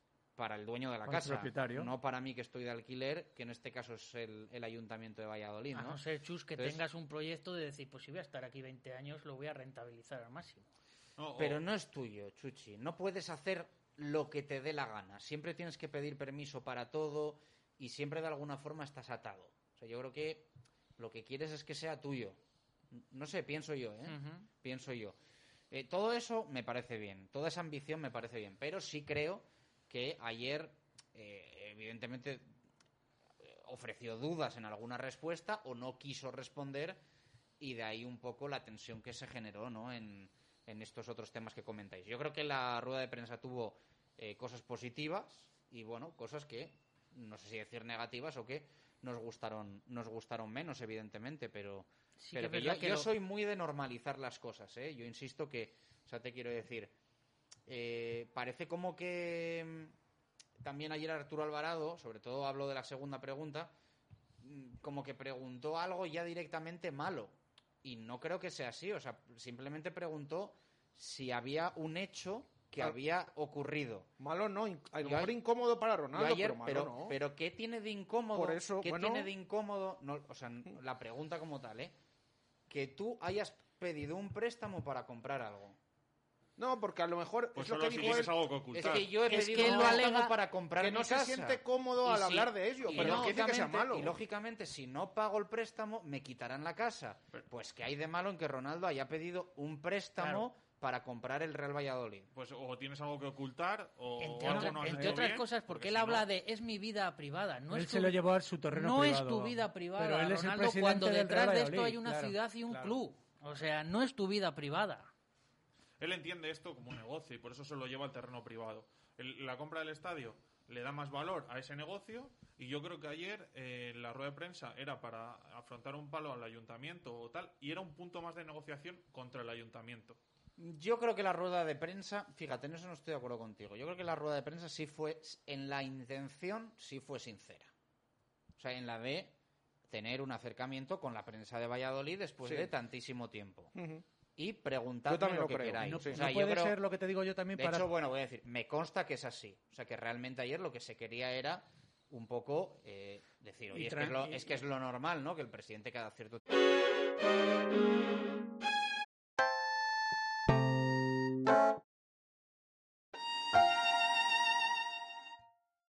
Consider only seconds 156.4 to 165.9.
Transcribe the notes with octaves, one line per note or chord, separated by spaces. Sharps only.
C#4 F#4 G#4 B4 C#5
G#3 D#4 G4 C5 D5 D#5
G#3 A#3 C#4 G#4
G#5
C5 E5 G5 A5
C3 A3 G4 A#5
A3 C#4 A4 C5 F#5
A#5
F5 G5 F6